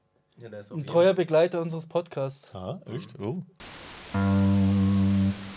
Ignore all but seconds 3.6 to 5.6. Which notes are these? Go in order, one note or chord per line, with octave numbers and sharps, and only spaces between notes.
G2